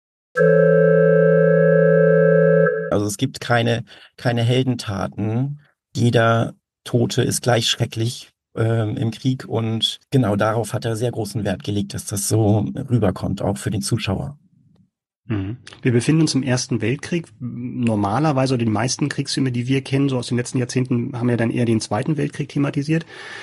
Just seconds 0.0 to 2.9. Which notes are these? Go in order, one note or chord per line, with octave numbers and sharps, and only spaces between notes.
E3 A4 C5 C#5